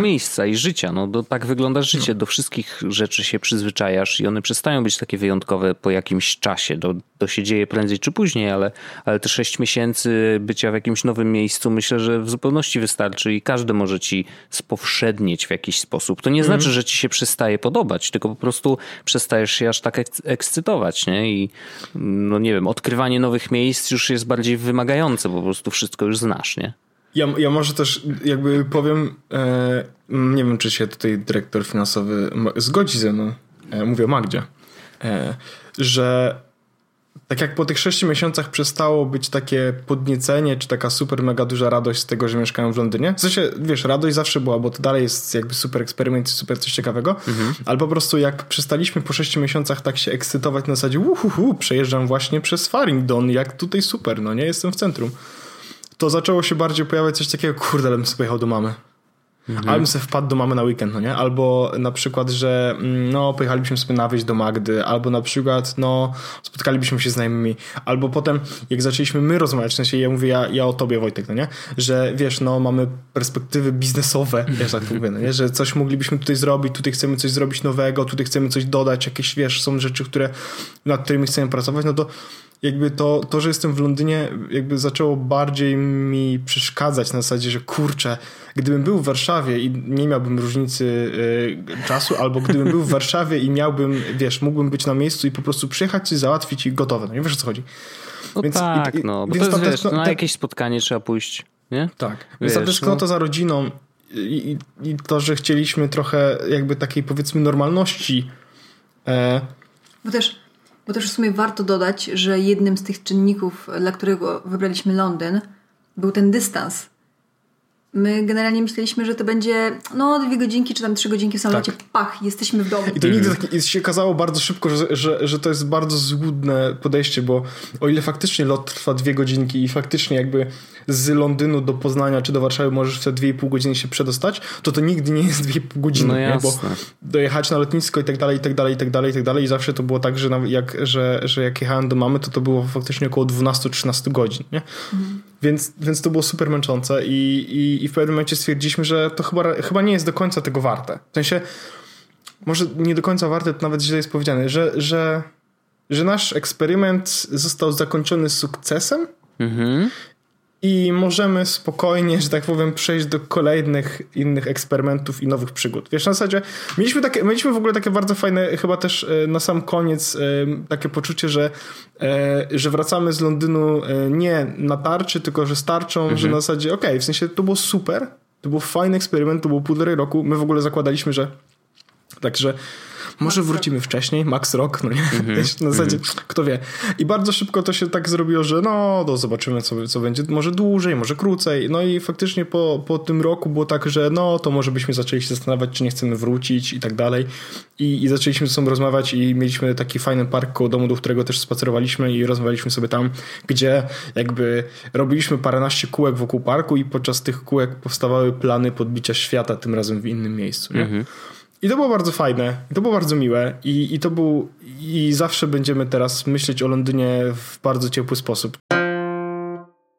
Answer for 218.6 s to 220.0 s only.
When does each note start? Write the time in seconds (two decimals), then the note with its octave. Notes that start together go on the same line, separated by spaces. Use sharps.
218.71 F3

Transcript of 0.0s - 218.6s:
miejsca i życia. No, do, tak wygląda życie. Do wszystkich rzeczy się przyzwyczajasz i one przestają być takie wyjątkowe po jakimś czasie. To, to się dzieje prędzej czy później, ale, ale te sześć miesięcy bycia w jakimś nowym miejscu myślę, że w zupełności wystarczy i każdy może ci spowszednieć w jakiś sposób. To nie Mhm. znaczy, że ci się przestaje podobać, tylko po prostu przestajesz się aż tak eks- ekscytować, nie? I no nie wiem, odkrywanie nowych miejsc już jest bardziej wymagające, po prostu wszystko już znasz, nie? Ja, ja może też jakby powiem, e, nie wiem, czy się tutaj dyrektor finansowy zgodzi ze mną, e, mówię o Magdzie, e, że tak jak po tych 6 miesiącach przestało być takie podniecenie, czy taka super mega duża radość z tego, że mieszkają w Londynie. W sensie, wiesz, radość zawsze była, bo to dalej jest jakby super eksperyment, super coś ciekawego, mhm. ale po prostu jak przestaliśmy po 6 miesiącach tak się ekscytować na zasadzie uhuhu, przejeżdżam właśnie przez Farringdon, jak tutaj super, no nie, jestem w centrum. To zaczęło się bardziej pojawiać coś takiego, kurde, ale bym sobie pojechał do mamy. Mhm. Albo sobie wpadł do mamy na weekend, no nie? Albo na przykład, że mm, no, pojechalibyśmy sobie na wyjść do Magdy, albo na przykład, no, spotkalibyśmy się z znajomymi, albo potem, jak zaczęliśmy my rozmawiać, w sensie ja mówię, ja, ja o tobie, Wojtek, no nie? Że wiesz, no, mamy perspektywy biznesowe, wiesz, tak to mówię, no nie? Że coś moglibyśmy tutaj zrobić, tutaj chcemy coś zrobić nowego, tutaj chcemy coś dodać, jakieś, wiesz, są rzeczy, które, nad którymi chcemy pracować, no to jakby to, to, że jestem w Londynie, jakby zaczęło bardziej mi przeszkadzać na zasadzie, że kurczę, gdybym był w Warszawie i nie miałbym różnicy y, czasu, albo gdybym był w Warszawie i miałbym, wiesz, mógłbym być na miejscu i po prostu przyjechać, coś załatwić i gotowe. No nie wiesz o co chodzi. No więc, tak, i, no, bo więc to jest, wiesz, na jakieś spotkanie trzeba pójść, nie? Tak, wiesz, więc ta tęsknota no. za rodziną i, i, to, że chcieliśmy trochę jakby takiej powiedzmy normalności. E... Bo też bo też w sumie warto dodać, że jednym z tych czynników, dla którego wybraliśmy Londyn, był ten dystans. My generalnie myśleliśmy, że to będzie no dwie godzinki czy tam trzy godzinki w samolocie, tak. pach, jesteśmy w domu. I to nigdy tak się okazało bardzo szybko, że, że, że to jest bardzo złudne podejście, bo o ile faktycznie lot trwa dwie godzinki i faktycznie jakby z Londynu do Poznania czy do Warszawy możesz w te 2,5 godziny się przedostać, to to nigdy nie jest 2,5 godziny, no nie? bo dojechać na lotnisko i tak dalej, i tak dalej, i tak dalej, i tak dalej i zawsze to było tak, że, jak, że, że jak jechałem do mamy, to to było faktycznie około 12-13 godzin, nie? Mhm. Więc, więc to było super męczące i, i, i w pewnym momencie stwierdziliśmy, że to chyba, chyba nie jest do końca tego warte. W sensie, może nie do końca warte, to nawet źle jest powiedziane, że, że, że nasz eksperyment został zakończony sukcesem mhm i możemy spokojnie, że tak powiem, przejść do kolejnych innych eksperymentów i nowych przygód. Wiesz, na zasadzie mieliśmy, takie, mieliśmy w ogóle takie bardzo fajne, chyba też e, na sam koniec e, takie poczucie, że, e, że wracamy z Londynu nie na tarczy, tylko że starczą, mhm. że na zasadzie okej, okay, w sensie to było super, to był fajny eksperyment, to było półtorej roku, my w ogóle zakładaliśmy, że także może wrócimy wcześniej, max rok, no nie? Mm-hmm. Na zasadzie, mm-hmm. kto wie. I bardzo szybko to się tak zrobiło, że no, to zobaczymy, co, co będzie. Może dłużej, może krócej. No i faktycznie po, po tym roku było tak, że no, to może byśmy zaczęli się zastanawiać, czy nie chcemy wrócić i tak dalej. I, i zaczęliśmy ze sobą rozmawiać i mieliśmy taki fajny park koło domu, do którego też spacerowaliśmy i rozmawialiśmy sobie tam, gdzie jakby robiliśmy paręnaście kółek wokół parku i podczas tych kółek powstawały plany podbicia świata, tym razem w innym miejscu, nie? Mm-hmm. I to było bardzo fajne, i to było bardzo miłe i, i to był i zawsze będziemy teraz myśleć o Londynie w bardzo ciepły sposób.